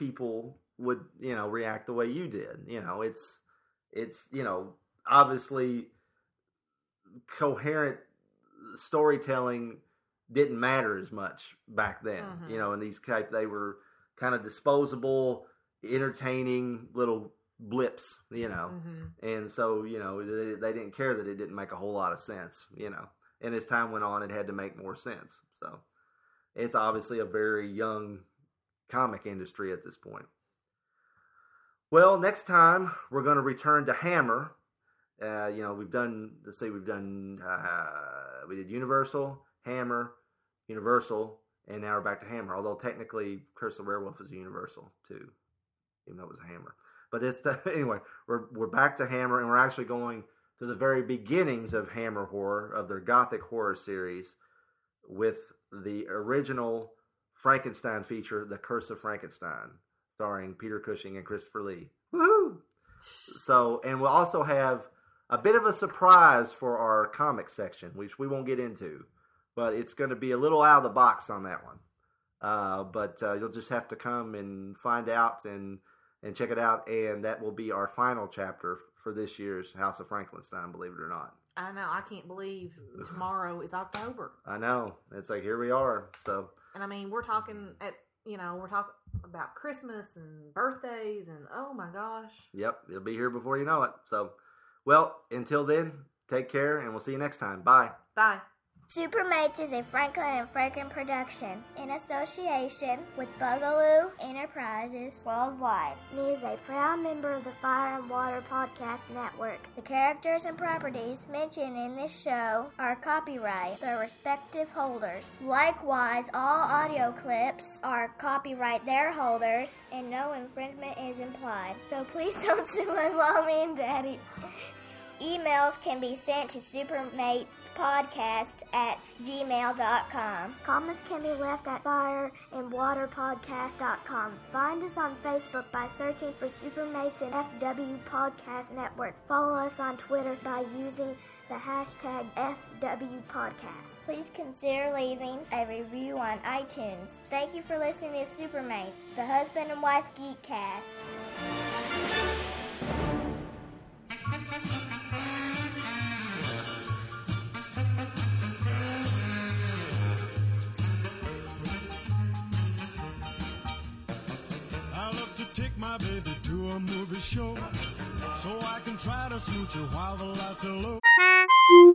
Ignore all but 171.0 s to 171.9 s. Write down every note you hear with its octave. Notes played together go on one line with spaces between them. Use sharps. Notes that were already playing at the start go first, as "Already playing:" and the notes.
A#5
F#4
C6
F4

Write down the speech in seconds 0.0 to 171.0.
people would you know react the way you did. You know, it's it's you know obviously coherent storytelling didn't matter as much back then. Mhm. You know, and these type they were kind of disposable, entertaining little blips. You know, Mhm. and so you know they, they didn't care that it didn't make a whole lot of sense. You know, and as time went on, it had to make more sense. So it's obviously a very young comic industry at this point. Well, next time we're going to return to Hammer. Uh, you know, we've done. Let's say we've done. Uh, we did Universal, Hammer, Universal, and now we're back to Hammer. Although technically, Curse of the Werewolf is Universal too, even though it was a Hammer. But it's the, anyway. We're we're back to Hammer, and we're actually going to the very beginnings of Hammer Horror, of their Gothic horror series, with the original Frankenstein feature, The Curse of Frankenstein, starring Peter Cushing and Christopher Lee. Woohoo! So, and we'll also have a bit of a surprise for our comic section, which we won't get into, but it's going to be a little out of the box on that one. Uh, but uh, you'll just have to come and find out and and check it out, and that will be our final chapter for this year's House of Frankenstein. Believe it or not, I know. I can't believe tomorrow is October. I know it's like here we are. So And I mean, we're talking at you know we're talking about Christmas and birthdays and oh my gosh. Yep, it'll be here before you know it. So, well, until then, take care, and we'll see you next time. Bye. Bye. Supermates is a Franklin and Franklin production in association with Bugaloo Enterprises Worldwide and is a proud member of the Fire and Water Podcast Network. The characters and properties mentioned in this show are copyright their respective holders. Likewise, all audio clips are copyright their holders and no infringement is implied. So please don't sue my mommy and daddy. Emails can be sent to supermatespodcast at gmail.com. Comments can be left at fireandwaterpodcast.com. Find us on Facebook by searching for Supermates and FW Podcast Network. Follow us on Twitter by using the hashtag FW Podcast. Please consider leaving a review on iTunes. Thank you for listening to Supermates, the husband and wife geekcast. I my baby to a movie show so I can try to smooch her while the lights are low.